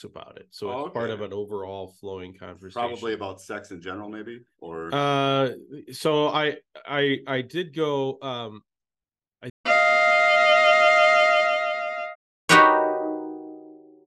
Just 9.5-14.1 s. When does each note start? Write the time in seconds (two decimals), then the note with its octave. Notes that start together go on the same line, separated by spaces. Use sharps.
9.66 D#5 F5
12.49 D#4 F#4 G4 A#4 B4 C#5